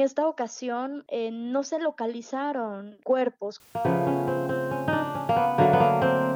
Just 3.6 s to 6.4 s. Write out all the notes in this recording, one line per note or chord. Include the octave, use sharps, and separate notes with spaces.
A#3
C#3 F3 A3 B3
C#4
C4
C4
C#4
D4 D#4
C#4
A#3
B3
D3 F#3 A3 A#3
B3
A#3
C4